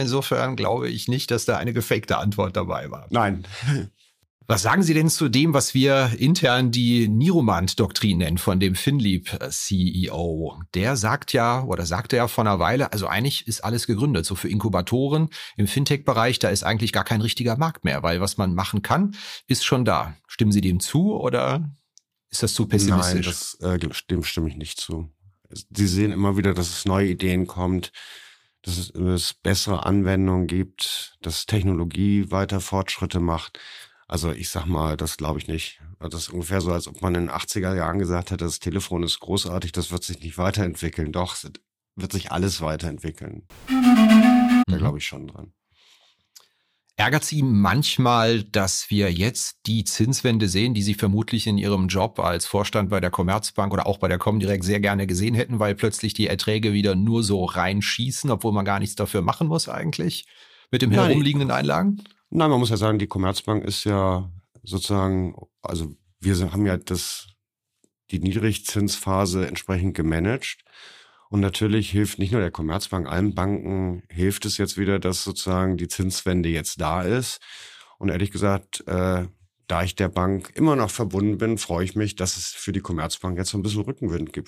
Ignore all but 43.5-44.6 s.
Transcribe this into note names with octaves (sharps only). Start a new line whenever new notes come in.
C4
B3
A3
A3
B3
B3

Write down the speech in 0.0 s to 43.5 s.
Insofern glaube ich nicht, dass da eine gefakte Antwort dabei war. Nein. Was sagen Sie denn zu dem, was wir intern die Niromant-Doktrin nennen von dem FinLeap-CEO? Der sagt ja, oder sagte ja vor einer Weile, also eigentlich ist alles gegründet. So für Inkubatoren im Fintech-Bereich, da ist eigentlich gar kein richtiger Markt mehr, weil was man machen kann, ist schon da. Stimmen Sie dem zu oder ist das zu pessimistisch? Nein, das, äh, dem stimme ich nicht zu. Sie sehen immer wieder, dass es neue Ideen kommt, dass es, es bessere Anwendungen gibt, dass Technologie weiter Fortschritte macht. Also ich sag mal, das glaube ich nicht. Das ist ungefähr so, als ob man in den 80er Jahren gesagt hätte, das Telefon ist großartig, das wird sich nicht weiterentwickeln. Doch, wird sich alles weiterentwickeln.